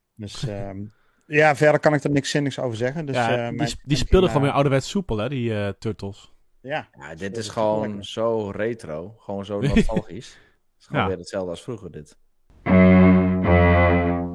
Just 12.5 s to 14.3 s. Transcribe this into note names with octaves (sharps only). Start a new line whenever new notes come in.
F#2
F2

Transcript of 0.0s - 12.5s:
Dus ehm, ja, verder kan ik er niks zinnigs over zeggen. Dus, ja, eh, die, die speelden gewoon weer eh, ouderwets soepel, hè, die eh, Turtles. Ja, Ja, dit is gewoon lekker. zo retro. Gewoon zo nostalgisch. Het is gewoon Ja. weer hetzelfde als vroeger dit.